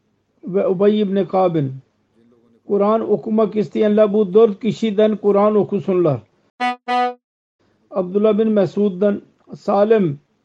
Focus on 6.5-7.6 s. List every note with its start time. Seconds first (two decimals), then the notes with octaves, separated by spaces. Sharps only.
6.61 B3
6.89 B3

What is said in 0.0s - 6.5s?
ve Ubey ibn Kab'in Kur'an okumak isteyenler bu dört kişiden Kur'an okusunlar.